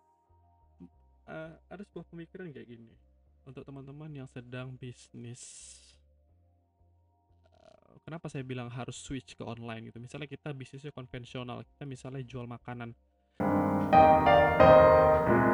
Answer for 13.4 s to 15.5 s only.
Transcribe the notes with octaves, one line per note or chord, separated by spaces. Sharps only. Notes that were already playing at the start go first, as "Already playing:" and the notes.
Already playing: G2 D#3 G#3 C4
F1 D#2 D#3 D#5 G5
D5 F5
F1 D#2 D#3 C5 D#5
C2 A#2 G#3